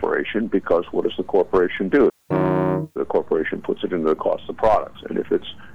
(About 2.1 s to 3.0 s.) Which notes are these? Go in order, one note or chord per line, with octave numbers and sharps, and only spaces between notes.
F#2 D#3 E4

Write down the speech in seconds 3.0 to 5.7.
The corporation puts it into the cost of products, and if it's